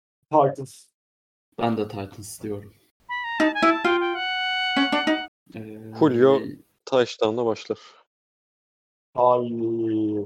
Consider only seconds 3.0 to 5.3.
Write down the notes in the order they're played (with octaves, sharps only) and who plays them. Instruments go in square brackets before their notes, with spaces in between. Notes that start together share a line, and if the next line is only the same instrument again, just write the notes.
[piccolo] B5
A#5
[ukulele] D#4 [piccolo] A5
[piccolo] G#5
[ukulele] E4
[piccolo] A5
[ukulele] F4 [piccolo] G5
[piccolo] G5
F#5
[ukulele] C#4
D4
D#4